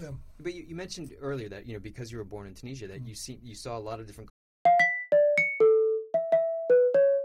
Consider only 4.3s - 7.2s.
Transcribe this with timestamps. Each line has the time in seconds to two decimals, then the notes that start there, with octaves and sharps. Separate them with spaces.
4.65 F5
4.80 B6
5.12 D5
5.38 C#7
5.60 A4
6.14 E5
6.32 E5
6.70 B4
6.94 C#5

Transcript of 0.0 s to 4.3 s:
uh, um, But you, you mentioned earlier that you know because you were born in Tunisia that you see you saw a lot of different